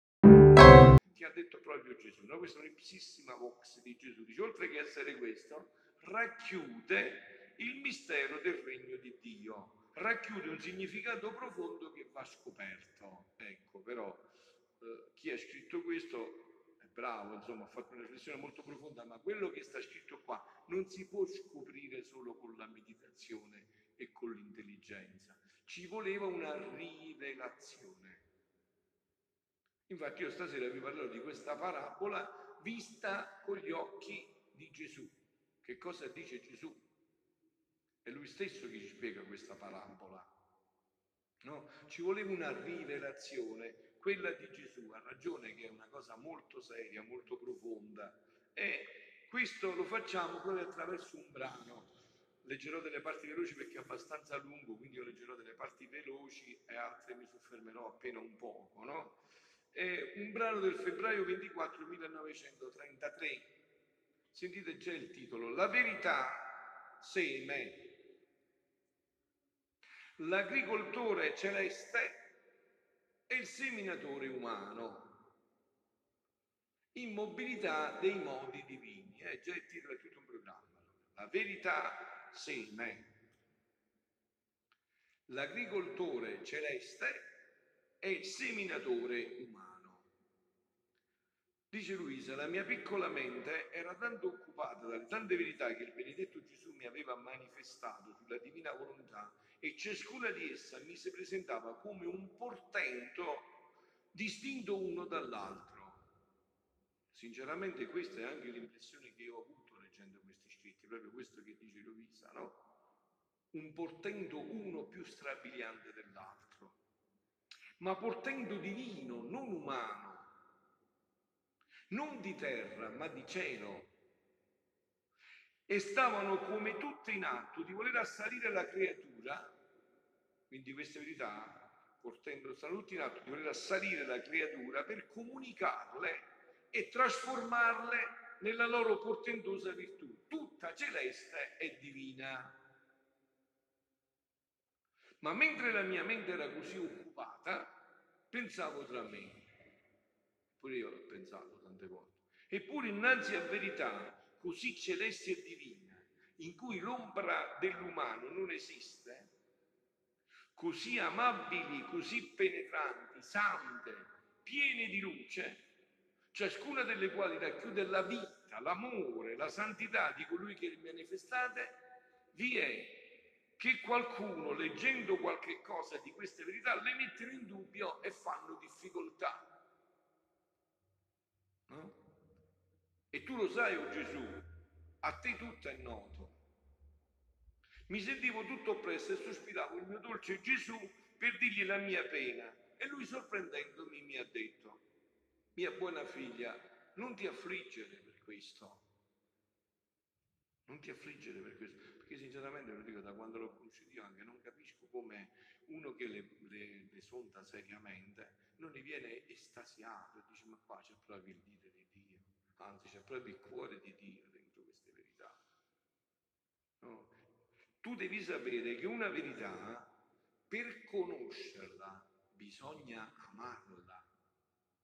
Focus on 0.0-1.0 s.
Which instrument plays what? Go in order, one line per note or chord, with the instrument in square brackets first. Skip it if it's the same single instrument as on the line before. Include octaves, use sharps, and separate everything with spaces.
[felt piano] D2 G3
[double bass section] C2 [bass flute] B3 [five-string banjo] C5 C#5 E5